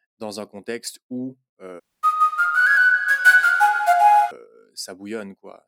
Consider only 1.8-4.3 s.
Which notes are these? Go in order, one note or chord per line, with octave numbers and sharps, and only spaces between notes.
D#6
D#6
F6
F#6
G#6
F#6
G#6
F#6
F6
G#5
F5
G#5